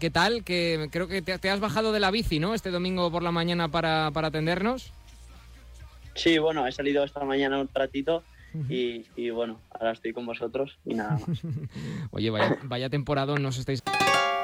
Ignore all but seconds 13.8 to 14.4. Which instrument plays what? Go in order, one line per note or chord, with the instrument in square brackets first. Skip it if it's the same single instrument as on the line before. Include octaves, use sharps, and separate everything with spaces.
[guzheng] G4
G#5
G4
C#5
F5